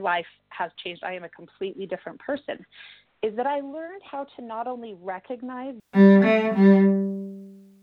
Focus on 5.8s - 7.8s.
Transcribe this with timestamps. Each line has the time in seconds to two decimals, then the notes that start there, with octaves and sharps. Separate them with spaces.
5.94 G3
6.24 A3
6.54 G3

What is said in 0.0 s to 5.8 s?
life has changed. I am a completely different person. Is that I learned how to not only recognize